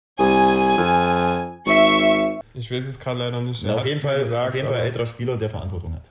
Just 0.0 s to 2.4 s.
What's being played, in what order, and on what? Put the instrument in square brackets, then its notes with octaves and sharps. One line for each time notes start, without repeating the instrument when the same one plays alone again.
[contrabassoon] C2 [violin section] G#5
[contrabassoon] F2
[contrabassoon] G#1 [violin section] E5 C#6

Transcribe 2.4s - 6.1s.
Ich weiß es gerade leider nicht. Na, auf jeden Fall, gesagt, auf jeden Fall älterer Spieler, der Verantwortung hat.